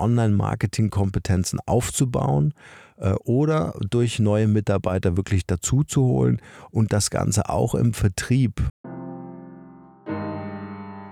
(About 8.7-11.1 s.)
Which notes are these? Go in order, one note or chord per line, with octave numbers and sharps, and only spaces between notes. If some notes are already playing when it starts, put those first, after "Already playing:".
C2 C3 F3
G2 D#3 G#3 D#4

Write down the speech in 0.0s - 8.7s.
Online-Marketing-Kompetenzen aufzubauen oder durch neue Mitarbeiter wirklich dazu zu holen und das Ganze auch im Vertrieb,